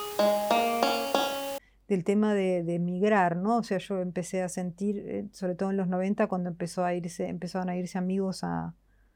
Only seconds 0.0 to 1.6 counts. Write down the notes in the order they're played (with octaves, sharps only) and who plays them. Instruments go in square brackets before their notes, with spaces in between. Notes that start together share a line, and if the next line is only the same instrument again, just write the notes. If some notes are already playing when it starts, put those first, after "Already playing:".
Already playing: [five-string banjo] G#4
G#3
A#3
C#4
C#4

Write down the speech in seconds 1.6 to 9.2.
del tema de, de migrar, ¿no? O sea, yo empecé a sentir, eh, sobre todo en los 90, cuando empezó a irse, empezaron a irse amigos a,